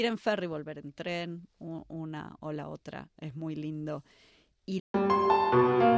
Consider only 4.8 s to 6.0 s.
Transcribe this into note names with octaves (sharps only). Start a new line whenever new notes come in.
G3
C6
A5
B2
A#3